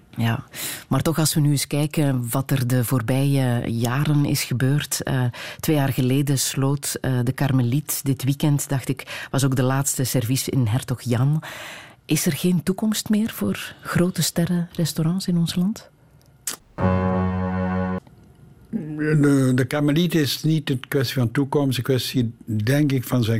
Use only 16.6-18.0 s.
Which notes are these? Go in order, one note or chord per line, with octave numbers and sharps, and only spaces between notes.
F#2
F#2